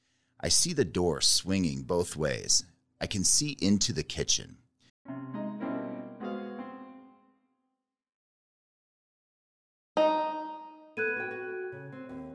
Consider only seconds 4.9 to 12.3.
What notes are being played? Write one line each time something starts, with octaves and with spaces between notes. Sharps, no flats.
C3 C#4
G#3 D#4 D#5 A#5
B2 G3 C4 C#4 E4 A#4
G#3 B3 F#4 G#4 C5 F5
C4
D#4
B3 A4 B4 F#6 G#6 D#7
F#4 G5
F#4
C#3
C4
D#2